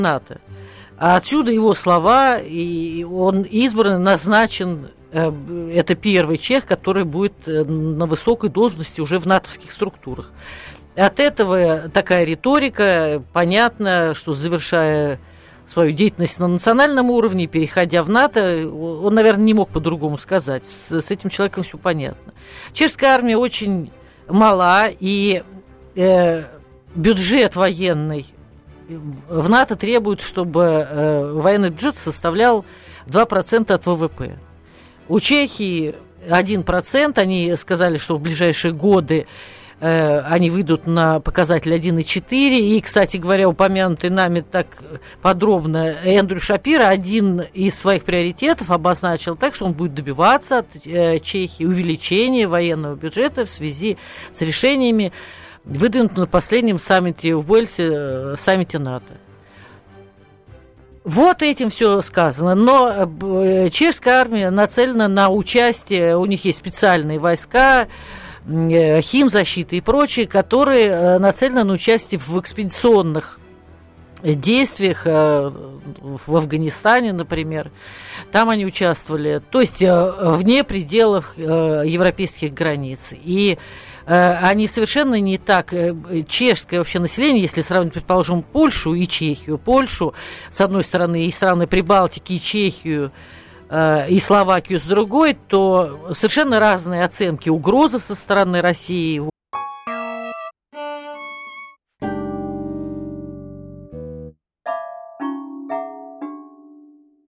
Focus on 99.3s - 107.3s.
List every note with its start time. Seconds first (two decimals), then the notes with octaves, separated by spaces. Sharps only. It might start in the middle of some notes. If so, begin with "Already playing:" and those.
99.53 G#5 C#6
99.87 A#3 E5 D6
100.74 D4
101.17 C#6
102.02 F#1 G#3 D4 D#4 G4 G5
103.92 D#2 B4
104.66 D5 E5 F5 A5 B5 D6
105.20 C#4 D#4 F4 G4 A#5 C#6
105.69 G#4 E5 F#5 A#5 D6
106.21 D4 F#4 G4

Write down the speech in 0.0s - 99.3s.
НАТО. А отсюда его слова, и он избран, назначен, э, это первый чех, который будет э, на высокой должности уже в натовских структурах. От этого такая риторика, понятно, что завершая свою деятельность на национальном уровне, переходя в НАТО, он, наверное, не мог по-другому сказать. С, с этим человеком все понятно. Чешская армия очень мала, и э, бюджет военный в НАТО требуют, чтобы э, военный бюджет составлял 2% от ВВП. У Чехии 1%, они сказали, что в ближайшие годы э, они выйдут на показатель 1,4. И, кстати говоря, упомянутый нами так подробно Эндрю Шапира один из своих приоритетов обозначил так, что он будет добиваться от э, Чехии увеличения военного бюджета в связи с решениями выдвинут на последнем саммите в Уэльсе, э, саммите НАТО. Вот этим все сказано. Но э, чешская армия нацелена на участие, у них есть специальные войска, э, химзащиты и прочие, которые нацелены на участие в экспедиционных действиях в Афганистане, например. Там они участвовали, то есть вне пределов европейских границ. И Э, они совершенно не так. Э, чешское вообще население, если сравнить, предположим, Польшу и Чехию, Польшу, с одной стороны, и страны Прибалтики, и Чехию, э, и Словакию с другой, то совершенно разные оценки угрозы со стороны России в